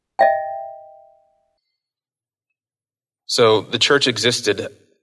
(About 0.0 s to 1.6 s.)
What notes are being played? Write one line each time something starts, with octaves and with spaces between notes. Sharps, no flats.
D#5 E5 G5